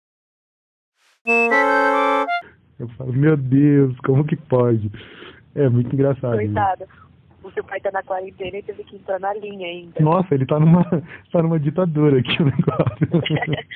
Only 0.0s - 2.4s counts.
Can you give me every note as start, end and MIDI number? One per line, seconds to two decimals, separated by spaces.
1.27 1.51 58
1.27 1.46 100
1.51 2.22 61
1.51 2.22 69
1.51 2.22 72
1.51 1.62 95
1.68 1.91 91
1.93 2.25 86
2.27 2.36 77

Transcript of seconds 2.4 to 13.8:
Eu falo, meu Deus, como que pode? É muito engraçado. Coitado. Isso. Seu pai tá na quarentena e teve que entrar na linha ainda. Nossa, ele tá numa, tá numa ditadura aqui o negócio.